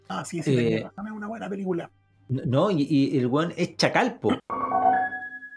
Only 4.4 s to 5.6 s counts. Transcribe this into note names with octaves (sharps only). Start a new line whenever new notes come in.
C#6
C#6
F#5
F#5
G#6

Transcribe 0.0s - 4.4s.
Ah, sí, sí, Eh, es una buena película. No, y, y el weón es Chacalpo.